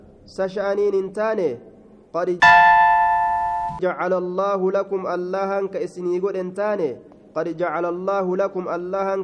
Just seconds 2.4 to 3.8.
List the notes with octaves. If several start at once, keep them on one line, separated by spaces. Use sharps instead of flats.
F5 A5 B5 A6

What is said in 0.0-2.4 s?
سشأنين انتاني قد